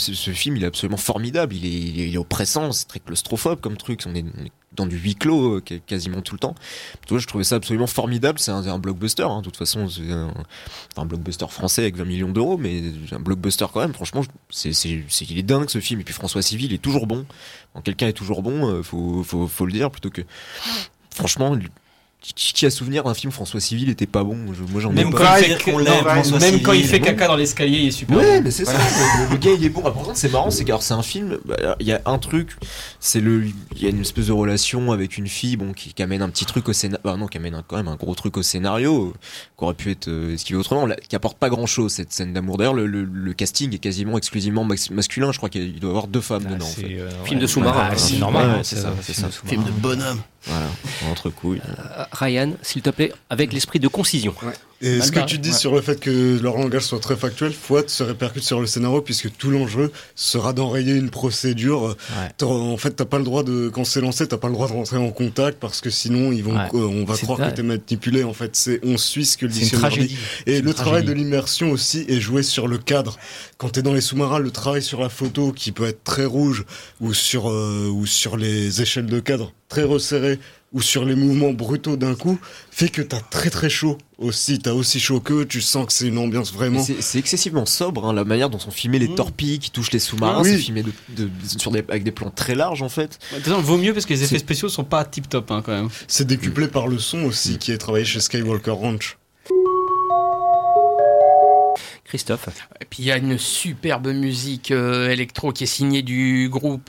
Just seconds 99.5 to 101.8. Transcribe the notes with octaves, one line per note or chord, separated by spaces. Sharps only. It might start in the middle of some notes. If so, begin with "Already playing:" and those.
Already playing: F#4
C#6
C#6
F5
F5
F5
G#4
D5
F#5
G#4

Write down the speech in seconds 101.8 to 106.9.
Christophe. Et puis il y a une superbe musique euh, électro qui est signée du groupe